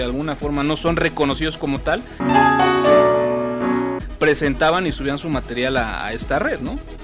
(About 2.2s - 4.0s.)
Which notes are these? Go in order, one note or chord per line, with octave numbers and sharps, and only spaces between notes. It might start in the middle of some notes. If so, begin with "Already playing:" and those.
Already playing: E2 C#3 F#3
A5
G#4 G#5
F#4 F#5
B1 B2 F#3 A3 D4 D5
B1 B2 F#3 C#4